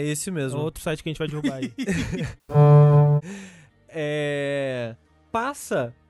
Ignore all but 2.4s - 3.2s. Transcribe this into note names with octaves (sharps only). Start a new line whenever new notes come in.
D3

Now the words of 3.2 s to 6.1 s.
É. Passa,